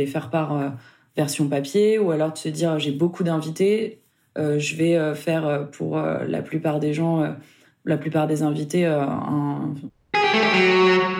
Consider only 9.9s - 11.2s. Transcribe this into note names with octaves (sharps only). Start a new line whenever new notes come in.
G#4
G4
A3
G4
F#3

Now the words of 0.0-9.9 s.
les faire par euh, version papier ou alors de se dire, j'ai beaucoup d'invités, je vais faire pour la plupart des gens, la plupart des invités, un